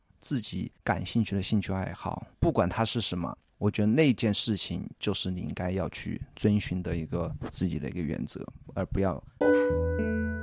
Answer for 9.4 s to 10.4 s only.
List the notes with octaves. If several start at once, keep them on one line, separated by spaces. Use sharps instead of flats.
D4 B4
E2
A3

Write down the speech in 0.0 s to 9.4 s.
自己感兴趣的兴趣爱好，不管它是什么，我觉得那件事情就是你应该要去遵循的一个自己的一个原则，而不要